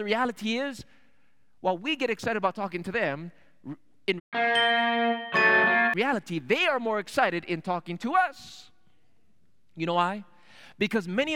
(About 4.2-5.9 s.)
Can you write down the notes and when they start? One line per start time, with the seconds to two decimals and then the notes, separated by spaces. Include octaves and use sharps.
4.35 A#3
4.55 A#6 G7
5.34 F#3 A3 C#6 A6 D#7
5.66 A#3